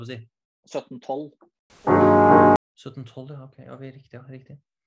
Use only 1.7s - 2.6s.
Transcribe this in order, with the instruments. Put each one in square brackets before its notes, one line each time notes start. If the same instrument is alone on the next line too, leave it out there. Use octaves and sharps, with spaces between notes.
[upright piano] G2 D#3 F#3 A#3 D#4 [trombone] G#3
[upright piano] G2 D#3 F#3 A#3 D#4